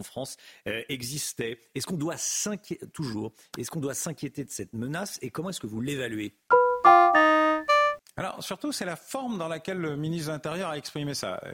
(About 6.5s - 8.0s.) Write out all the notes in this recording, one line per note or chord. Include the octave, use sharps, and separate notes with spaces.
B4 B5 F6
F4 F5 G5 D6
D#4 A6
D5